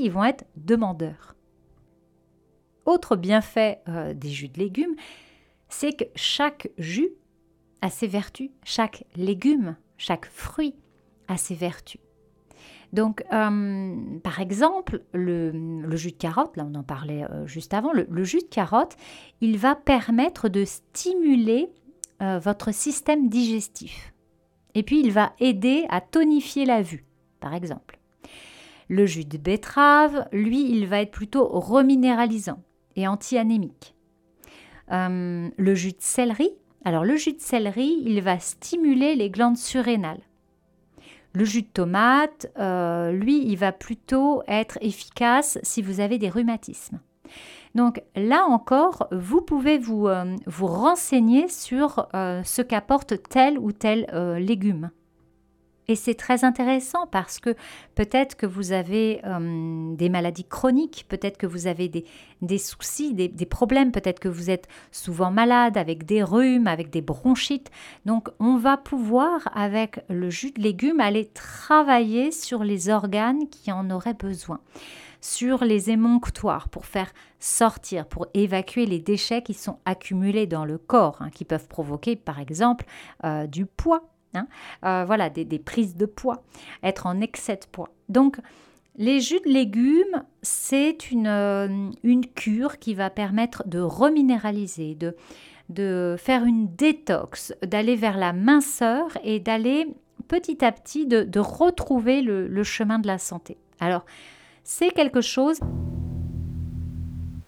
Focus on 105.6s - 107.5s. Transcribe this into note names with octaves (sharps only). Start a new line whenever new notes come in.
F1 E2 B2